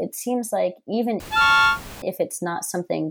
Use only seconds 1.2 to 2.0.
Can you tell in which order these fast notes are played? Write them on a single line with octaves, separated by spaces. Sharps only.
A5 F6 C#6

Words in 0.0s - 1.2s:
it seems like even